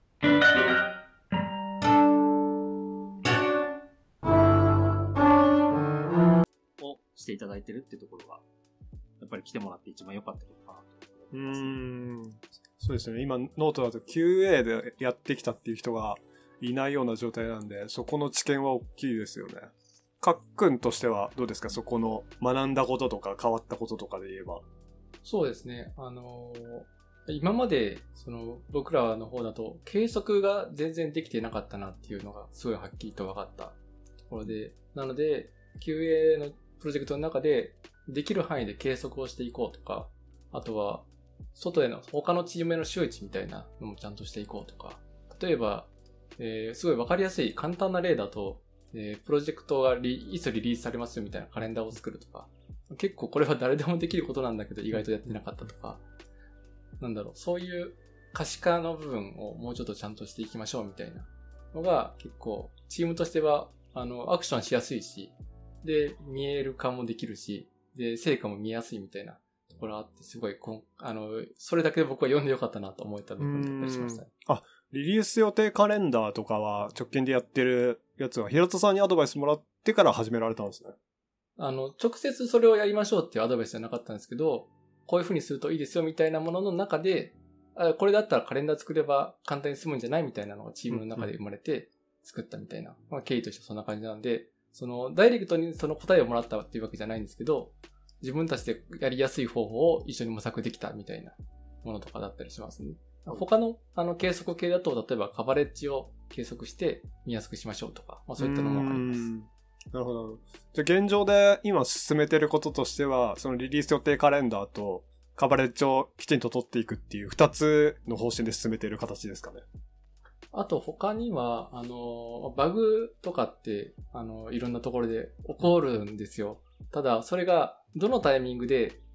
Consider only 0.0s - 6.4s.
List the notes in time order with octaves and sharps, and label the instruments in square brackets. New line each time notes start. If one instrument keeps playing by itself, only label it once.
[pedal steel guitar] D3 D4 B4
D5 D#5 F#5 F#6
C4 F#4 G4 A#4
F#3 D#5 G5 F6 F#6
[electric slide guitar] G3 A#5
[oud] D4 A4
[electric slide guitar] C#4 [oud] D4 F#4 C#5
[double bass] G1 E4
C#4 D4
D3 D#3
E3 F3